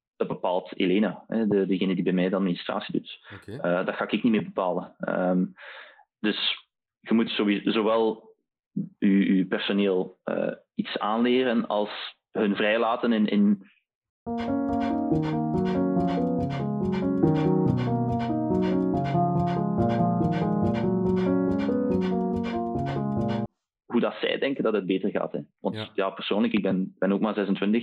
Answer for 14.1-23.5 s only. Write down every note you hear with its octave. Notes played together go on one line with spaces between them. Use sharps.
A#3
C#4
A#3
D#4
D#3
A#3
F#3
C#4
F3
B3
C#3
G#3
F#3
C#4
D#3
F#3
B2
A#3
A#3
D#4
F#3
C#4
C#3
F3
F3
G#3
A#2
F3
D#3
G#3
A#2
F#3
F#3
C#4
G#3
B3
F#3
A#3
A#3
F4
C#3
G#3
A#2